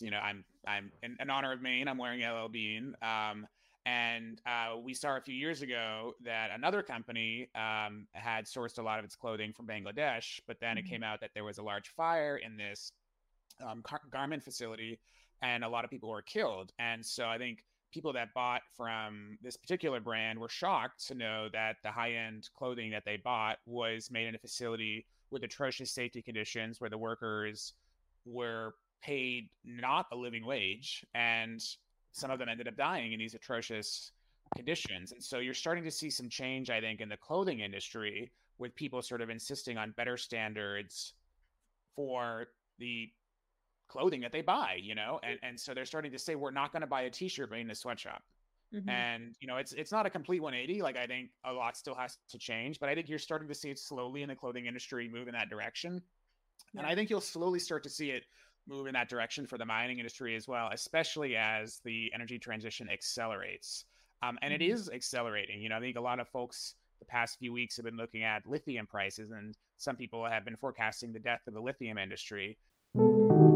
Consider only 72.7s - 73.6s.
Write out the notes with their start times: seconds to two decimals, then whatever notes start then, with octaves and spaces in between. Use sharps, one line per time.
72.95 B2 G#3 B3 A4
73.30 D3 D#3 D#4 F#4 G4